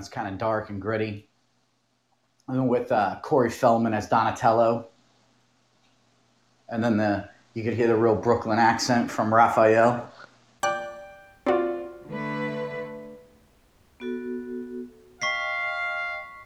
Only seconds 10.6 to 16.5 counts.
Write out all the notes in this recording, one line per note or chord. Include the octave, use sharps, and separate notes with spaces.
D5 G5 D6 F#6
C4 F4 F#4 D5
D3 A3 B4
B3 F#4 A4
D#5 F5 G5 C#6 B6 C7